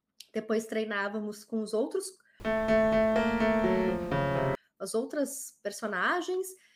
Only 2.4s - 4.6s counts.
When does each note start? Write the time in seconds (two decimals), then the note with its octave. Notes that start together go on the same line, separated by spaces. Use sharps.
2.45 A3
2.68 A3
2.92 A3
3.16 A#3
3.40 A3
3.64 F#3
3.88 F3
4.11 C#3
4.35 C3